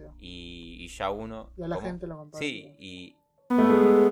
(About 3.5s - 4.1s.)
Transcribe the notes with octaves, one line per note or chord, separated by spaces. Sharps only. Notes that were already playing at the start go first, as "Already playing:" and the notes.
Already playing: B3
A3
G#3